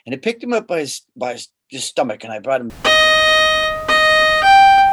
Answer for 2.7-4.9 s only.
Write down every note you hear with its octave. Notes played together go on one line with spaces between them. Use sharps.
D#5
D#5
G5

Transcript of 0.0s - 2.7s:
And I picked him up by his by his his stomach and I brought him